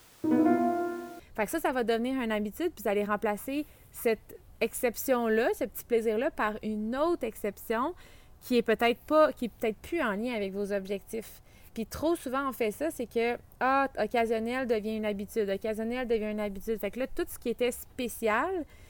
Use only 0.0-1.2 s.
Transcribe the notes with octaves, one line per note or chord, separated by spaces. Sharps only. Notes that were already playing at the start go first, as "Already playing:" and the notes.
D#4
B3
E4
F4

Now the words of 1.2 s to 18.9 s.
Fait que ça, ça va devenir une habitude, puis vous allez remplacer cette exception-là, ce petit plaisir-là, par une autre exception qui est peut-être pas, qui est peut-être plus en lien avec vos objectifs. Puis trop souvent, on fait ça, c'est que, ah, occasionnel devient une habitude, occasionnel devient une habitude. Fait que là, tout ce qui était spécial